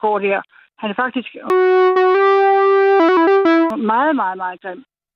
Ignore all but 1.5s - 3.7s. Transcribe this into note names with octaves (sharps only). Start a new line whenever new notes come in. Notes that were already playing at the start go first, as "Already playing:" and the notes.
Already playing: F#4
F#4
G4
E4
F#4
E4
G4
E4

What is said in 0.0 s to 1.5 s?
går der. Han er faktisk